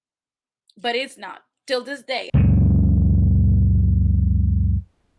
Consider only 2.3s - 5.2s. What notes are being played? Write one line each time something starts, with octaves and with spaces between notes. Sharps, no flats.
C#2 F#2 A#2 D3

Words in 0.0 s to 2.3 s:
But it's not till this day.